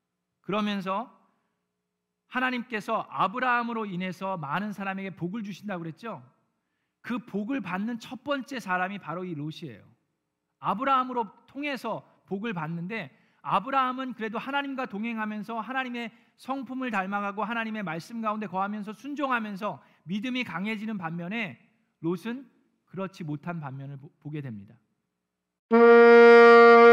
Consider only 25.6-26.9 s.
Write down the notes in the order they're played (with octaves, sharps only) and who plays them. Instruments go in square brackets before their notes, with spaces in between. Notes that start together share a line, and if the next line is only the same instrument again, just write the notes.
[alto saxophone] A#3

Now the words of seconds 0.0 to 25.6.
그러면서 하나님께서 아브라함으로 인해서 많은 사람에게 복을 주신다고 그랬죠? 그 복을 받는 첫 번째 사람이 바로 이 롯이에요. 아브라함으로 통해서 복을 받는데 아브라함은 그래도 하나님과 동행하면서 하나님의 성품을 닮아가고 하나님의 말씀 가운데 거하면서 순종하면서 믿음이 강해지는 반면에 롯은 그렇지 못한 반면을 보게 됩니다.